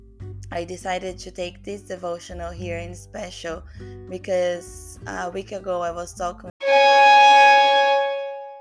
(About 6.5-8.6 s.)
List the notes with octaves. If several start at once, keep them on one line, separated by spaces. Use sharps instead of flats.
C#5 G#5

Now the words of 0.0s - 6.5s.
i decided to take this devotional here in special because a week ago i was talking